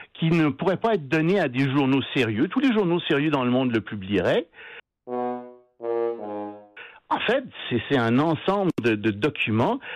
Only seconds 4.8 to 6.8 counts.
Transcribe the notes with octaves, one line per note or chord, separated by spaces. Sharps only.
B2
A#2
G#2